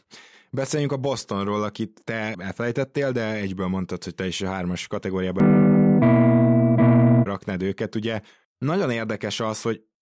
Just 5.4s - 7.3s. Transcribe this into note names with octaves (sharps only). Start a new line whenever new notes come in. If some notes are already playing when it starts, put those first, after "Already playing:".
Already playing: D#3 G3 B3
B2 A#3 E4
B2 A#3 E4